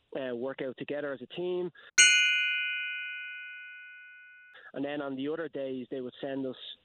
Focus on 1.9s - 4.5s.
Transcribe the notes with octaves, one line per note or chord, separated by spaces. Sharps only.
F#6 C7 D7 D#7 F7 F#7